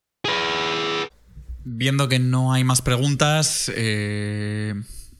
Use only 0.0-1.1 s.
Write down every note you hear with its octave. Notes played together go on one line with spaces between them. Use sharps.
G#4 B4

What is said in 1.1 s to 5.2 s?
Viendo que no hay más preguntas. Eh,